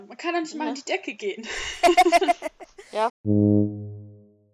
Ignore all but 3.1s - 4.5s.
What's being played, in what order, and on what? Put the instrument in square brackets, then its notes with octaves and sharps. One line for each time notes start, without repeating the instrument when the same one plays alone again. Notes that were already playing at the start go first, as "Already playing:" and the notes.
[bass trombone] G#2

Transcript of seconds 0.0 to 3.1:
Man kann doch nicht mal Ja. an die Decke gehen. Ja,